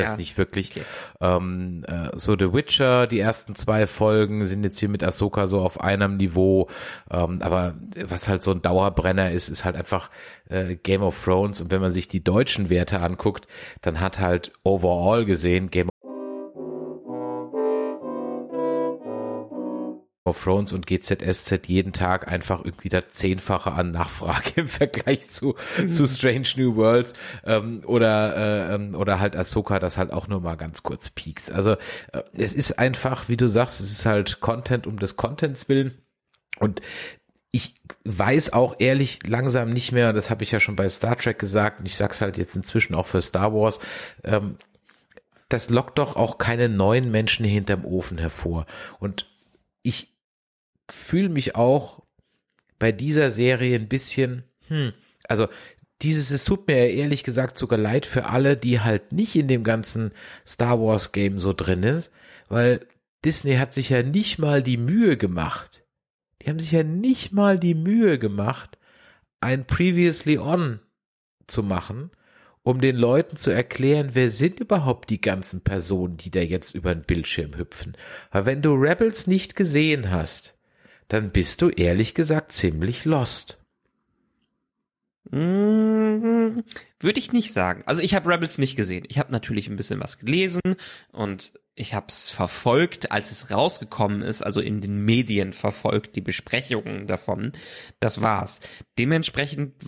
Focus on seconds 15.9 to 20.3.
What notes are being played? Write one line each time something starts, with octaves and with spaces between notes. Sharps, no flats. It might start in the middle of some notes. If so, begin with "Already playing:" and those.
G3 C4 D#4 G4 C5
E2 D#3 G3 C4 F#4
B2 G3 B3 D#4
G3 C4 D#4 A4
G2 E3 B3 F#4 C5
D#3 G3 C4 E4 B4
A2 G3 B3 D#4
G2 F#3 B3 D#4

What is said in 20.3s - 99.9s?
of Thrones und GZSZ jeden Tag einfach irgendwie das Zehnfache an Nachfrage im Vergleich zu, zu Strange New Worlds ähm, oder, äh, ähm, oder halt Ahsoka, das halt auch nur mal ganz kurz pieks. Also äh, es ist einfach, wie du sagst, es ist halt Content um des Contents willen. Und ich weiß auch ehrlich langsam nicht mehr, das habe ich ja schon bei Star Trek gesagt, und ich sag's halt jetzt inzwischen auch für Star Wars, ähm, das lockt doch auch keine neuen Menschen hinterm Ofen hervor. Und ich fühle mich auch bei dieser Serie ein bisschen, hm, also dieses, es tut mir ehrlich gesagt sogar leid für alle, die halt nicht in dem ganzen Star Wars Game so drin ist, weil Disney hat sich ja nicht mal die Mühe gemacht. Die haben sich ja nicht mal die Mühe gemacht, ein Previously On zu machen, um den Leuten zu erklären, wer sind überhaupt die ganzen Personen, die da jetzt über den Bildschirm hüpfen. Weil wenn du Rebels nicht gesehen hast, dann bist du ehrlich gesagt ziemlich lost. Mmh, Würde ich nicht sagen. Also ich habe Rebels nicht gesehen. Ich habe natürlich ein bisschen was gelesen und ich habe es verfolgt, als es rausgekommen ist, also in den Medien verfolgt, die Besprechungen davon. Das war's. Dementsprechend